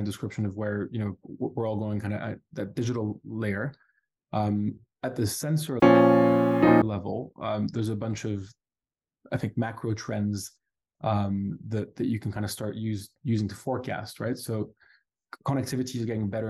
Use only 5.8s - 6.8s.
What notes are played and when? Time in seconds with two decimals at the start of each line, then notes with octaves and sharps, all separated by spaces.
5.82 A#2 F3 C#4
6.62 A#2 F3 D#4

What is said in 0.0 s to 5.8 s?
description of where you know we're all going kind of at that digital layer. Um, at the sensor